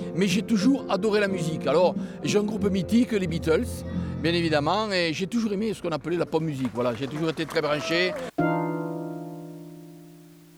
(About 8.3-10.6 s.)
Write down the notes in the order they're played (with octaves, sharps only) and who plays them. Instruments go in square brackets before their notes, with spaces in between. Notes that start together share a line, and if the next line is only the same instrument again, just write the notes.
[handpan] E3 D4 D#4 F4 F5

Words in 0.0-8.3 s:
mais j'ai toujours adoré la musique. Alors, j'ai un groupe mythique, les Beatles, bien évidemment, et j'ai toujours aimé ce qu'on appelait la pop musique. Voilà, j'ai toujours été très branché,